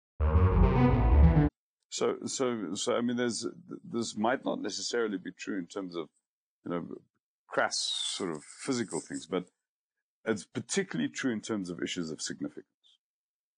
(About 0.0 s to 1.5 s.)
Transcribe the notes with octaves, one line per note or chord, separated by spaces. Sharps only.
D#2
F#2
G#1
C3
B3
A1
D2
E3
D3